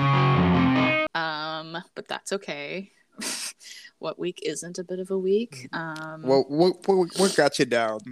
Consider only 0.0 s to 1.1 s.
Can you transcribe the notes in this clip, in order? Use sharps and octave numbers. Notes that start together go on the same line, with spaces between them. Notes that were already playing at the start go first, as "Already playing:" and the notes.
Already playing: C#3
F#3
F2
C3
D#4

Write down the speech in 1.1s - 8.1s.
Um, but that's okay. what week isn't a bit of a week? Um, well, what, what what got you down?